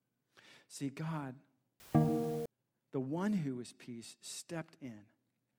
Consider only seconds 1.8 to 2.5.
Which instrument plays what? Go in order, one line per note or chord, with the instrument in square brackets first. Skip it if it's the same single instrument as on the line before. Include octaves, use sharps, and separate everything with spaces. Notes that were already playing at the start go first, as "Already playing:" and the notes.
[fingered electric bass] D#3 [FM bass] A#3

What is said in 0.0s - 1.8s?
See, God,